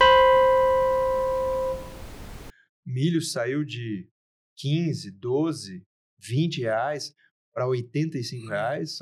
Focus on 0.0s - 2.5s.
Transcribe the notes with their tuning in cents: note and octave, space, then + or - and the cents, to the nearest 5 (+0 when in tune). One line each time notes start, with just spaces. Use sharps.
C5 +0 B5 +0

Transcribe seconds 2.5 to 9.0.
Milho saiu de 15, 12, 20 reais para 85 reais.